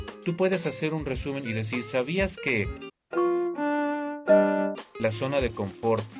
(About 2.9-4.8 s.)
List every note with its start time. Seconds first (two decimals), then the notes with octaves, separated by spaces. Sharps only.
3.13 F4 B4 C#6
3.56 D4
4.28 G3 D4 B4 D#5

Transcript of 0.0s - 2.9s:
tú puedes hacer un resumen y decir, ¿sabías que